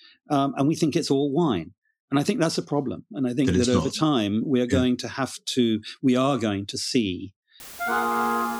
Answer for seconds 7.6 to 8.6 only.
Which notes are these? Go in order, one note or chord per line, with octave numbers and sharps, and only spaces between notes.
F5
A#3 F4 G#4 F#5